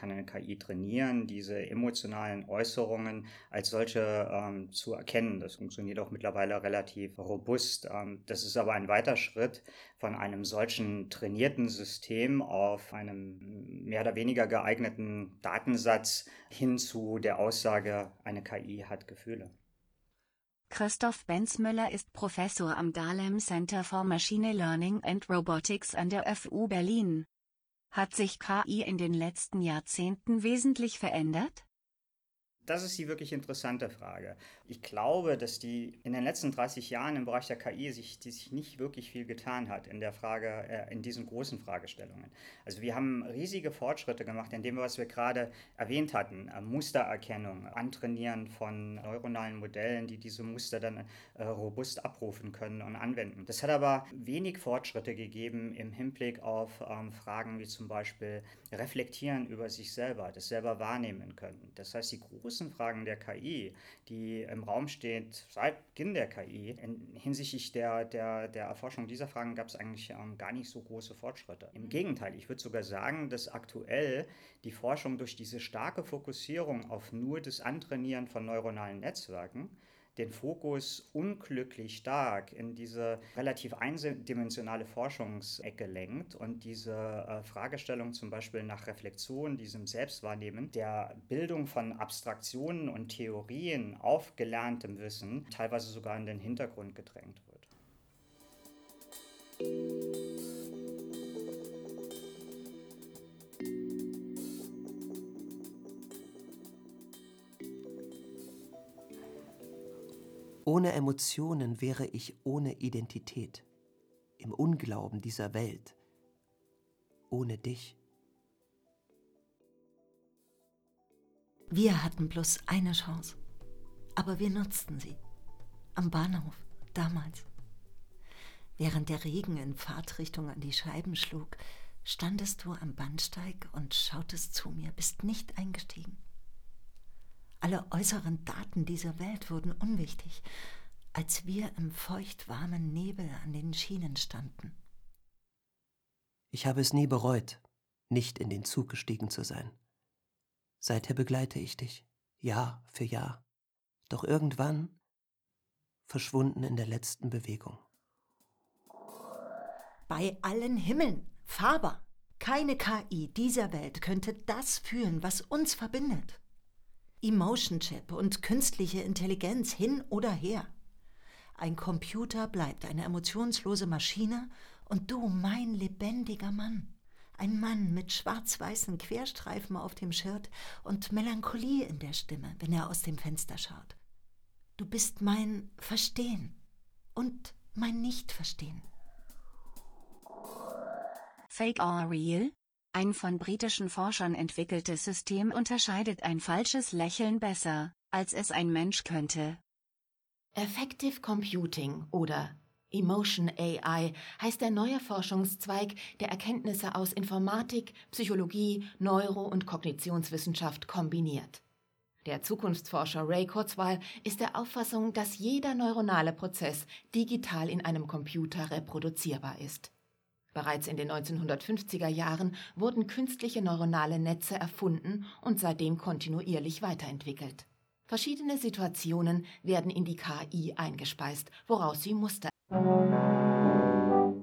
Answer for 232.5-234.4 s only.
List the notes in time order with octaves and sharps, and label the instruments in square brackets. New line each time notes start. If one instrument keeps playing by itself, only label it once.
[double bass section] C#3 G#3 [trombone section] F#3
[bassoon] B2
[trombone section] D2 C3 [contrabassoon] G2
[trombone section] B3 G4